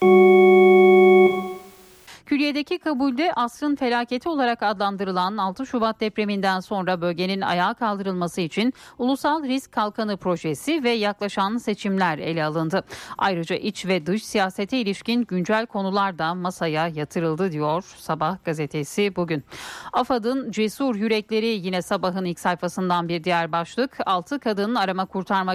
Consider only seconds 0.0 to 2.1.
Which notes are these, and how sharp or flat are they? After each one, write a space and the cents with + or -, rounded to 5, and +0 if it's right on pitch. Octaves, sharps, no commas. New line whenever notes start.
G3 +0 F#4 +0 C#6 +0